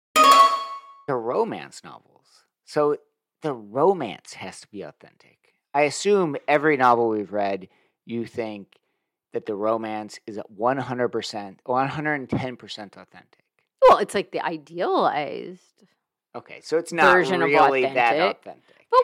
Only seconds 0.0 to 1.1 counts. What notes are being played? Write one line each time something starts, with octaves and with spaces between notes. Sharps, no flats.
D#5
C#5
E5
C#6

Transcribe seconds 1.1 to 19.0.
are romance novels. So the romance has to be authentic. I assume every novel we've read, you think that the romance is 100%, 110% authentic. Well, it's like the idealized, Okay, so it's not Version of really that authentic. authentic. but